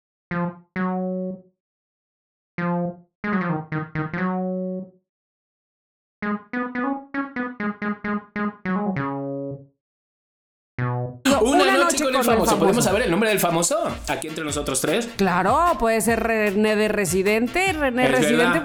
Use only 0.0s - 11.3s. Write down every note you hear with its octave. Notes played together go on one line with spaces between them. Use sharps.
F3
F#3
F3
G#3
F#3
F3
D#3
D#3
D#3
F3
F#3
G#3
B3
B3
C#4
C#4
B3
G#3
G#3
G#3
G#3
F#3
G#3
F#3
C#3
B2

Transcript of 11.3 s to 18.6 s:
Una, noche, con, el famoso. ¿Podemos saber el nombre del famoso? Aquí entre nosotros tres. Claro, puede ser René de Residente, René Es Residente, verdad.